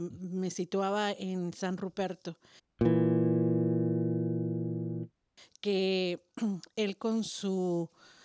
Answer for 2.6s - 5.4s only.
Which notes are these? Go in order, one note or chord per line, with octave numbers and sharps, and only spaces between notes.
A#2 E3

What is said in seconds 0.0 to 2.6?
me situaba en San Ruperto,